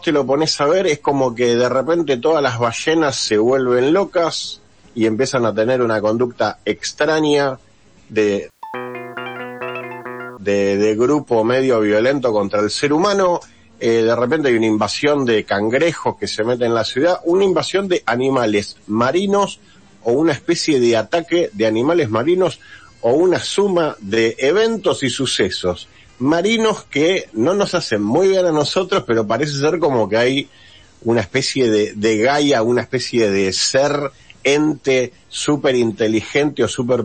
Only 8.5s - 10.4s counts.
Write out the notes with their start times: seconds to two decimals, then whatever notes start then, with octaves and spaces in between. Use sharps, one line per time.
8.63 A5
8.74 B2 G5
8.95 F4
9.17 B2 F5
9.26 G5
9.36 F5
9.39 B3
9.61 B2 E5
9.68 F5
9.75 E5
9.83 F4
9.91 A5
10.05 B2
10.20 F5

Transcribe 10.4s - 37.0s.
de, de grupo medio violento contra el ser humano. Eh, de repente hay una invasión de cangrejos que se meten en la ciudad, una invasión de animales marinos o una especie de ataque de animales marinos o una suma de eventos y sucesos marinos que no nos hacen muy bien a nosotros, pero parece ser como que hay una especie de, de Gaia, una especie de ser, ente súper inteligente o súper